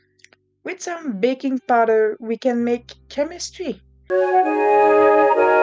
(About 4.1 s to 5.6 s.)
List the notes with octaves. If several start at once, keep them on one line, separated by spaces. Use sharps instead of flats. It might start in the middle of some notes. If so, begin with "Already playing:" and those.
Already playing: F#4 C#5
G#5
F#5
D#4 G#4 C#5 D#5 G#5
A#5
F#4 A#4 C#5 D#5 G#5